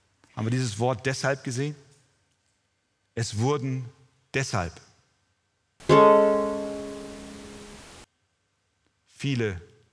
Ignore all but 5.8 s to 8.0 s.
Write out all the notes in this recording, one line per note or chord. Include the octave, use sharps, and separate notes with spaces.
G#3 C#4 A4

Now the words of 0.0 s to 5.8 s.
Haben wir dieses Wort deshalb gesehen? Es wurden deshalb